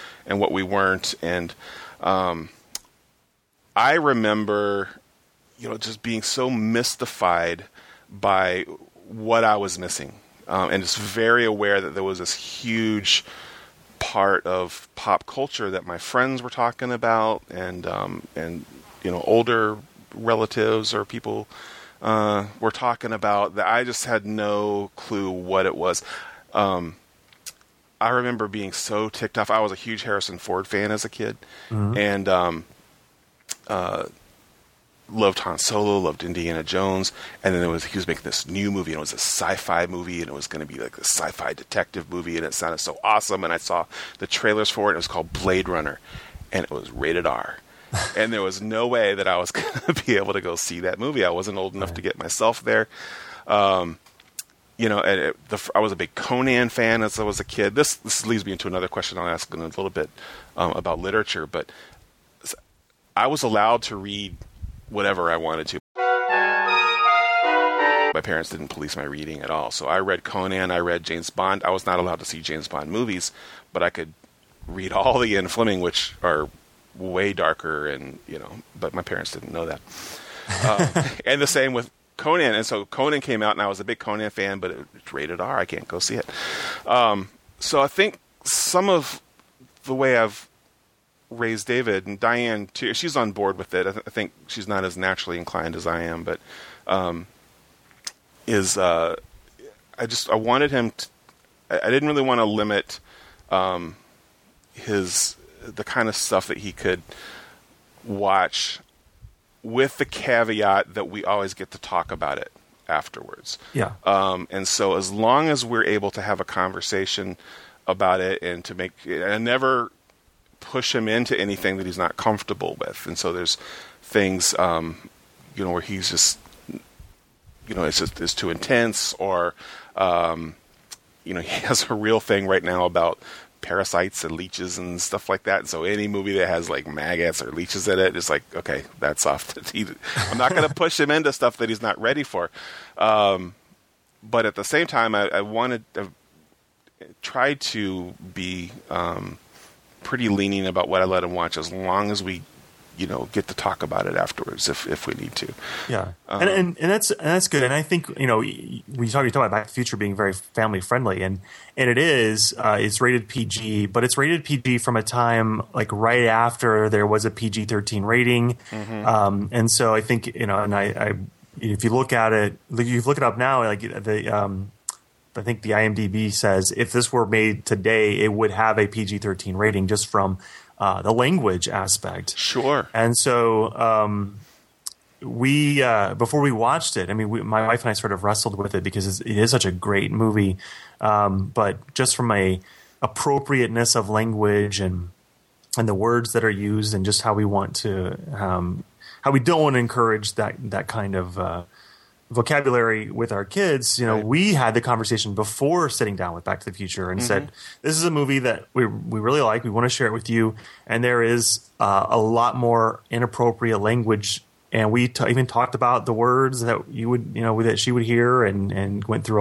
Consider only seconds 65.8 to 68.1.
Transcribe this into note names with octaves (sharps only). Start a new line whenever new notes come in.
F#4 B4 F5 F#5
G3 G#3 F#4 G#5 A5
A#4 D#6
F5
D#4 F#4 B4
D4 G4 A4 A#5